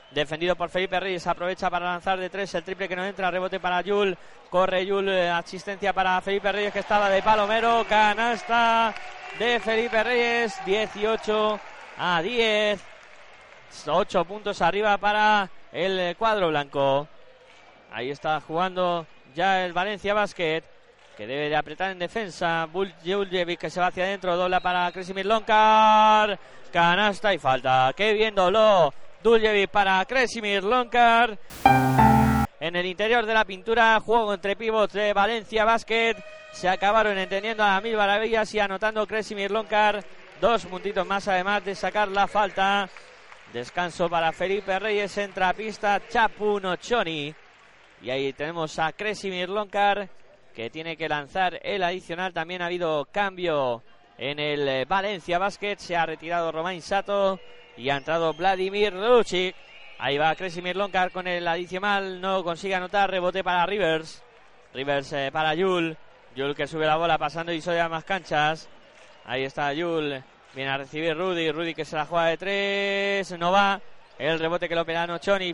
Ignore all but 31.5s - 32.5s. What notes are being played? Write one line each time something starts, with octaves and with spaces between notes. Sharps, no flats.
C3 G5
D2 A5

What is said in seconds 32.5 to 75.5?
En el interior de la pintura. Juego entre pivots de Valencia Basket. Se acabaron entendiendo a mil maravillas y anotando Kresimir Lonkar. Dos puntitos más además de sacar la falta. Descanso para Felipe Reyes. Entra a pista Chapu Nochoni. Y ahí tenemos a Kresimir Lonkar que tiene que lanzar el adicional. También ha habido cambio en el eh, Valencia Basket. Se ha retirado Romain Sato y ha entrado Vladimir Lucic. Ahí va Kresimir Lonkar con el adicional. No consigue anotar. Rebote para Rivers. Rivers eh, para Yul. Yul que sube la bola pasando y soy a más canchas. Ahí está Yul. Viene a recibir Rudy. Rudy que se la juega de tres. No va. El rebote que lo pega Nochoni.